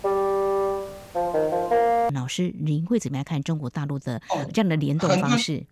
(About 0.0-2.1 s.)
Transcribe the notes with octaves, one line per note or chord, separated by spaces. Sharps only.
G3
F3
D#3
F3
A#3